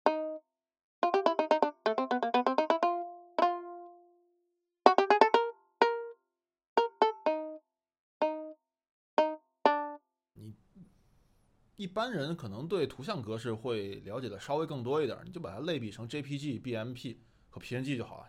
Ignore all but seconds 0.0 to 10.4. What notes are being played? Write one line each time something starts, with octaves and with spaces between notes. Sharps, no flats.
D#4
F4
G4
E4
D#4
D#4
D4
A3
C4
B3
A#3
B3
C4
D#4
E4
F4
E4
F4
F#4
G4
G#4
A4
A#4
A#4
A#4
A4
D#4
D#4
D#4
D4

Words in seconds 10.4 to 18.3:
你 一般人可能对图像格式会了解的稍微更多一点，你就把它类比成 JPG、BMP 和 PNG 就好了。